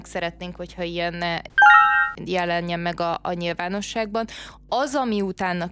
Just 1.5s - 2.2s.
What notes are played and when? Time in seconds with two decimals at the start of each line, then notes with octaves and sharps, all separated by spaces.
1.58 G6
1.62 G#5
1.66 F6
1.70 A#6
1.74 E6